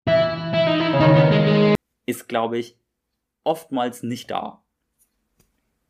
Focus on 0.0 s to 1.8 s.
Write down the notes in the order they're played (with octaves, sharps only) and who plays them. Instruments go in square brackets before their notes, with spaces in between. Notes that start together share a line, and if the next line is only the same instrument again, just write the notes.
[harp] E3 [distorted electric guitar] E4
[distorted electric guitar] E4
D#4
E4
[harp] C#3
[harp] D#3 [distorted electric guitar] D#4
[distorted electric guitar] B3
G#3
G#3